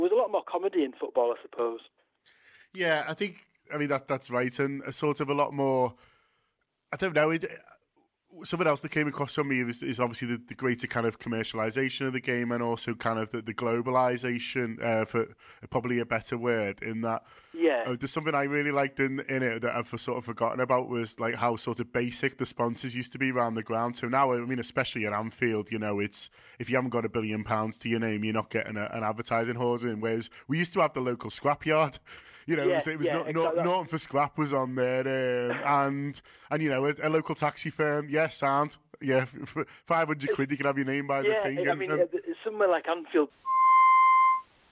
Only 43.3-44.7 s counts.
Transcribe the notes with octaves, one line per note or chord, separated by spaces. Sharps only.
C6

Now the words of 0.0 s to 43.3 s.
was a lot more comedy in football, I suppose. Yeah, I think. I mean that that's right, and a sort of a lot more I don't know. It, something else that came across on me is, is obviously the, the, greater kind of commercialization of the game and also kind of the, the globalization, uh, for probably a better word, in that. Yeah. Uh, there's something I really liked in, in it that I've sort of forgotten about was like how sort of basic the sponsors used to be around the ground. So now, I mean, especially at Anfield, you know, it's if you haven't got a billion pounds to your name, you're not getting a, an advertising hoarding. Whereas we used to have the local scrapyard. You know, yeah, it was, it was yeah, not, exactly. not, for scrap was on there, um, and and you know a, a local taxi firm. Yeah, sound. Yeah, for 500 quid, you can have your name by yeah, the thing. I mean, and, somewhere like Anfield,